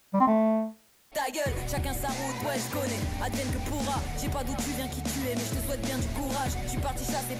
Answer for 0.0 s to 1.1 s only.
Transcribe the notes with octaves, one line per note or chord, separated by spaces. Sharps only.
G3
C4
A3